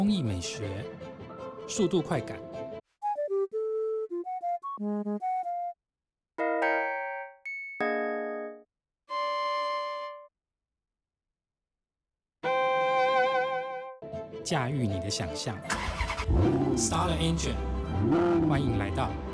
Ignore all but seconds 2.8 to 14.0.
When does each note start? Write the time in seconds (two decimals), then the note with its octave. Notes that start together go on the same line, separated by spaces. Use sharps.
3.03 G#5
3.17 D5
3.29 G4
3.53 A4
4.10 F4
4.25 F#5
4.42 F5
4.63 C#6
4.79 G#3
5.05 G#3
5.21 F#5
5.44 F5
6.38 E4 A#4 D#5 F5
6.62 C#5 G5 A#5 G6 B6 C#7
7.46 C#7
7.80 A#3 D4 G#4 D#5 F#5 G#6
9.11 D5 C6
12.43 C5 G5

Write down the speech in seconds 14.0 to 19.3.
驾驭你的想象。Star Engine，欢迎来到